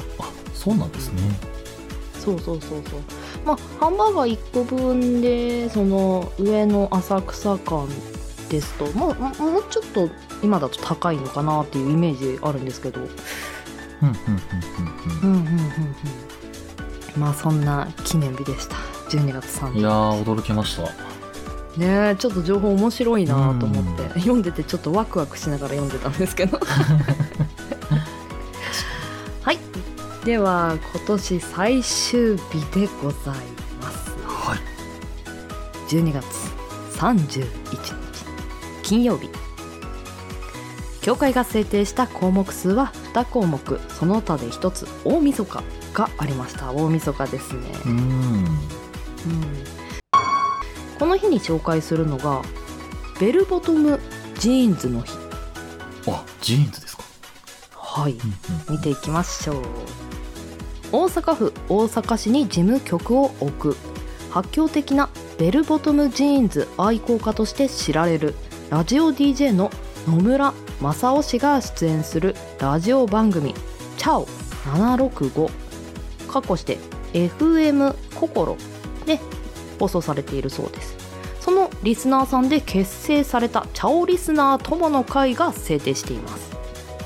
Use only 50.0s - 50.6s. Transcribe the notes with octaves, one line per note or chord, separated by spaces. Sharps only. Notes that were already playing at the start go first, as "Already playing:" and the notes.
C#6